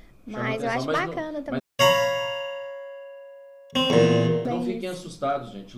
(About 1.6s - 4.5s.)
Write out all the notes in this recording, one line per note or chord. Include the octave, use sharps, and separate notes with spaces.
C#5 F5 A#5 B5
C4
E2 A#2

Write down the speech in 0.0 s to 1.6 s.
Mas eu acho bacana não, também.